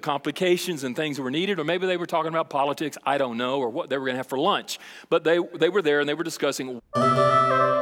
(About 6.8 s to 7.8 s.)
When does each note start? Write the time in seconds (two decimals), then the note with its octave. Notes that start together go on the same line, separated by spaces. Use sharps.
6.94 B2 D5
7.01 C3 E5
7.16 C3 D5
7.30 E5
7.51 C5
7.60 D5